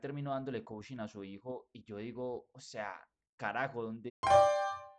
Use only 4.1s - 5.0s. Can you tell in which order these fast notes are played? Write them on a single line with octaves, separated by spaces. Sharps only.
C6 G5 D5